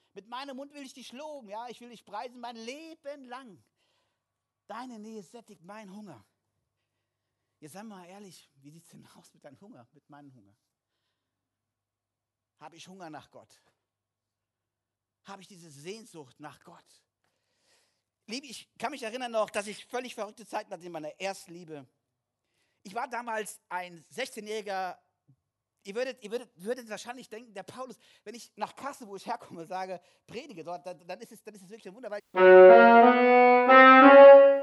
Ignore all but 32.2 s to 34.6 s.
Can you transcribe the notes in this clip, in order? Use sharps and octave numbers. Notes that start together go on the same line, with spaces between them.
F#3
A#3
B3
C4
C#4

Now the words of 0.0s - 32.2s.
Mit meinem Mund will ich dich loben, ja. Ich will dich preisen mein Leben lang. Deine Nähe sättigt meinen Hunger. Jetzt sag mal ehrlich, wie sieht es denn aus mit deinem Hunger, mit meinem Hunger? Habe ich Hunger nach Gott? Habe ich diese Sehnsucht nach Gott? Liebe, ich kann mich erinnern noch, dass ich völlig verrückte Zeiten hatte in meiner Erstliebe. Ich war damals ein 16-jähriger, ihr würdet, ihr würdet, würdet wahrscheinlich denken, der Paulus, wenn ich nach Kassel, wo ich herkomme, sage, predige dort, dann, dann, ist es, dann ist es wirklich ein Wunder, weil